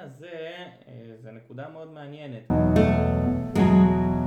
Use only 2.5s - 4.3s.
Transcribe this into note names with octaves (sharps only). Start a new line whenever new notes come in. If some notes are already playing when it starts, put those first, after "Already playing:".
Already playing: E2 B2 F#3 D#4
A3
E2 B2 F#3 G#3